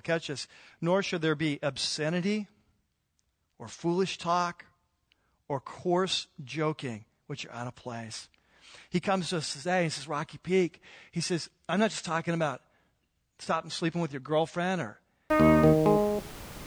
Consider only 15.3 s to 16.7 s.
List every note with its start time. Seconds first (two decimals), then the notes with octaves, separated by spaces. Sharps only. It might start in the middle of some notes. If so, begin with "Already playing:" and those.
Already playing: D#4
15.40 D#2
15.63 D#3
15.86 G#3